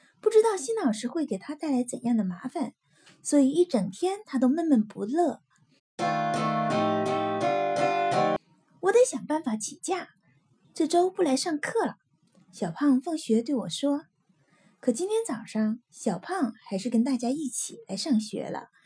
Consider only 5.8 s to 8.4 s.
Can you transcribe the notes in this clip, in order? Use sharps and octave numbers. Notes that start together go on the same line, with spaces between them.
D#3 A3 D4 F4
D#3 A3 D4 F4
A2 F3 A3 D#4 G4
A2 F3 A3 D#4 G4
D3 G3 D4 F4
D3 G3 D4 F4
D3 F3 A3 D#4 G4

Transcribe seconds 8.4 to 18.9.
我得想办法请假，这周不来上课了。小胖放学对我说。可今天早上，小胖还是跟大家一起来上学了，